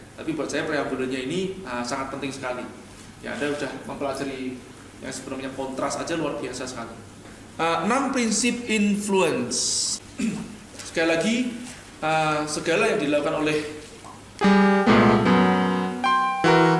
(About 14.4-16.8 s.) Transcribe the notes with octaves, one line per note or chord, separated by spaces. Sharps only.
G3 G4 G#4
C2 A#2 G#3 A3 B3
F#2 F#3 B3
G5 C6
E3 F#4 A#4